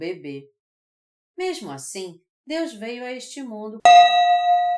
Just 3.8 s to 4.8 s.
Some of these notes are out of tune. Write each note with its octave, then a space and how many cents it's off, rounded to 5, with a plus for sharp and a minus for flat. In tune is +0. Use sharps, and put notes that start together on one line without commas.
F5 +25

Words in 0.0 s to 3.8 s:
bebê. Mesmo assim, Deus veio a este mundo